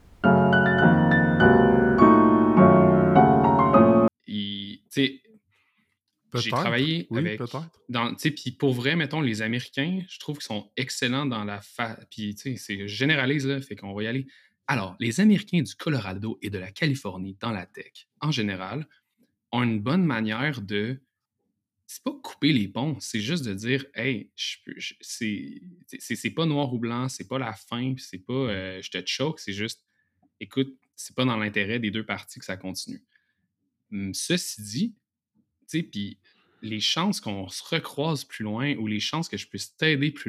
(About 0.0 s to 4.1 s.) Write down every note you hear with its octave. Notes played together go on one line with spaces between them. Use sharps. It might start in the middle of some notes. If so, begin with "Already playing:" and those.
F#2 C#3 F#3 A3 F6
F#6
A6
F2 D#3 A#3 F#6
A6
C#2 C3 F#3 A#3 F#6
A#2 F#3 A3 D#4 C#6
F#2 D#3 A3 C#4 F4 C#6
D#2 C#3 A3 C#4 F4 F#5
A#5
C6
A#2 F3 A3 C#4 D#6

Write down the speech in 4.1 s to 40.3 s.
Et, j'ai travaillé avec. Dans, puis pour vrai, mettons, les Américains, je trouve qu'ils sont excellents dans la. Fa... Puis, tu sais, c'est généralise, là, fait qu'on va y aller. Alors, les Américains du Colorado et de la Californie dans la tech, en général, ont une bonne manière de. C'est pas couper les ponts, c'est juste de dire, hey, je, c'est pas noir ou blanc, c'est pas la fin, c'est pas euh, je te choque, c'est juste, écoute, c'est pas dans l'intérêt des deux parties que ça continue. Hum, ceci dit, tu sais, puis les chances qu'on se recroise plus loin ou les chances que je puisse t'aider plus